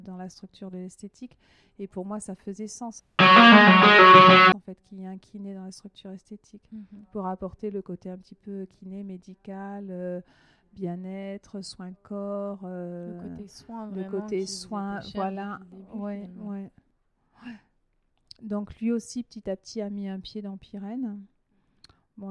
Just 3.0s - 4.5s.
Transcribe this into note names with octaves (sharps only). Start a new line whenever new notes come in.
F#3
A#3
G#3
F#3
G#3
F#3
F#3
F#3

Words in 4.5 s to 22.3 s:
en fait qu'il y ait un kiné dans la structure esthétique Mhm. pour apporter le côté un petit peu kiné médical. euh, bien-être, soins corps, euh, Le côté soin, le côté soin, voilà, début, ouais. Donc lui aussi, petit à petit, a mis un pied dans Pyrène. Bon,